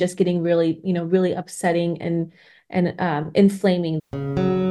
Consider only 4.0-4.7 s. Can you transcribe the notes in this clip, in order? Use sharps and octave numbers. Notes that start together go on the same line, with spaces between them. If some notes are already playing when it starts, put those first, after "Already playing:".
C#3
F#3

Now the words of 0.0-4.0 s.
just getting really, you know, really upsetting and and um, inflaming